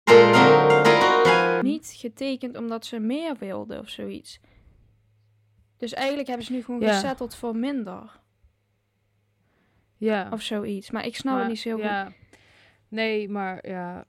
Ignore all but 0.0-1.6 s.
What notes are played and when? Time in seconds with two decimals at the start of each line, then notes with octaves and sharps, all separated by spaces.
0.07 A#2 G#3 F4 A4 A#4 C5
0.33 D3 F#3 C4 D#4 A#4 F5
0.70 F5
0.85 G3 E4 F4 A#4 D#5
1.01 D#4 F#4
1.25 F3 B4 F5 G#5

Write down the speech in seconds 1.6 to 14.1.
niet getekend omdat ze meer wilden of zoiets. Dus eigenlijk hebben ze nu gewoon Ja. gesetteld voor minder. Ja. Of zoiets. Maar ik snap het niet zo heel goed. ja. Nee, maar ja.